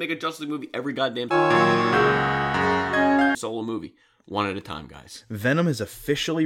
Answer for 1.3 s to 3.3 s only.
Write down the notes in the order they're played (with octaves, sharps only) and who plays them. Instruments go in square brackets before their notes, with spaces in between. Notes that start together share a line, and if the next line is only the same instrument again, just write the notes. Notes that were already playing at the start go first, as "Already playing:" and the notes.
[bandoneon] D#3 C#5 E6 [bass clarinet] F4 [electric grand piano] G#5
[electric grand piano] A#2 F#3
[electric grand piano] C#2 E6 G6 [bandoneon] F#4 [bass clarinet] G#4
[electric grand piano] F#2
[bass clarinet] C#4 [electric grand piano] D#5 G#6
[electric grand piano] F5 G6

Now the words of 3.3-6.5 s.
solo movie. One at a time, guys. Venom is officially